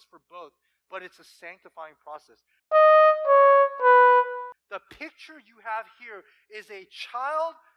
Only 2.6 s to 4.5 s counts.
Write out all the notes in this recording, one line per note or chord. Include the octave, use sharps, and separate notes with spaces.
D#5
C#5
B4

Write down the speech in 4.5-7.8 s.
The picture you have here is a child